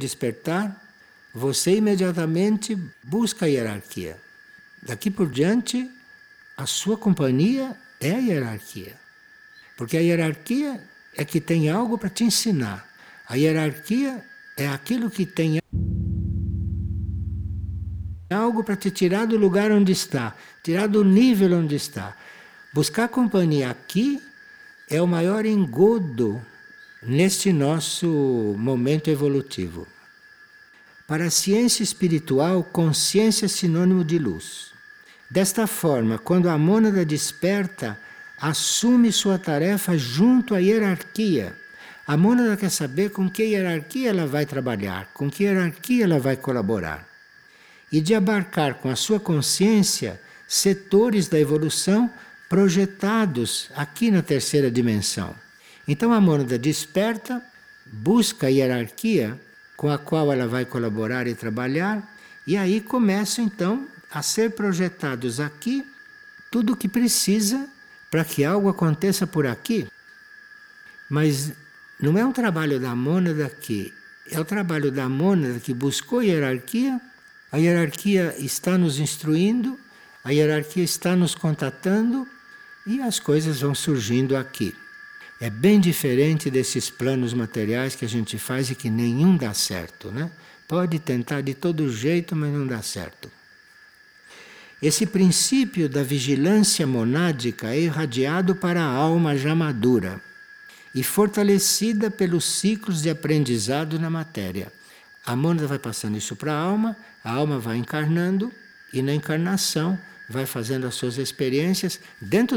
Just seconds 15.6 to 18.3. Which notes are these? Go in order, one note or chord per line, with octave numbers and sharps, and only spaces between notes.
C2 F2 G#2 E3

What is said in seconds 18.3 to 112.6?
algo para te tirar do lugar onde está, tirar do nível onde está. Buscar companhia aqui é o maior engodo neste nosso momento evolutivo. Para a ciência espiritual, consciência é sinônimo de luz. Desta forma, quando a mônada desperta, assume sua tarefa junto à hierarquia. A mônada quer saber com que hierarquia ela vai trabalhar, com que hierarquia ela vai colaborar. E de abarcar com a sua consciência setores da evolução projetados aqui na terceira dimensão. Então a mônada desperta, busca a hierarquia com a qual ela vai colaborar e trabalhar, e aí começa então a ser projetados aqui tudo o que precisa para que algo aconteça por aqui. Mas não é um trabalho da mônada aqui, é o trabalho da mônada que buscou hierarquia, a hierarquia está nos instruindo, a hierarquia está nos contatando e as coisas vão surgindo aqui. É bem diferente desses planos materiais que a gente faz e que nenhum dá certo, né? Pode tentar de todo jeito, mas não dá certo. Esse princípio da vigilância monádica é irradiado para a alma já madura e fortalecida pelos ciclos de aprendizado na matéria. A mônada vai passando isso para a alma, a alma vai encarnando e na encarnação vai fazendo as suas experiências dentro